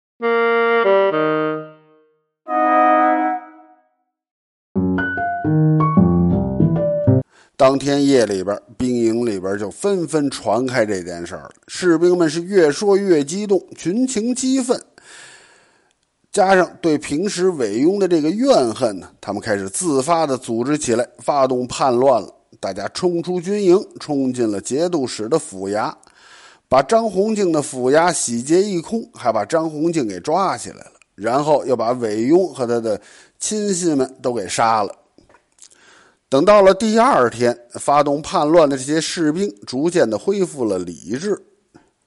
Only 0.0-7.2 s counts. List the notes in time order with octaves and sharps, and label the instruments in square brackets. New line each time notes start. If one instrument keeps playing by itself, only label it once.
[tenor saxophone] A#3
G3
D#3
[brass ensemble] C4 D#4 E4 [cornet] D#5 [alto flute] F#5
[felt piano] F#2
F#6
F5
D#3
C#6
F2
C2
E3
D5
C3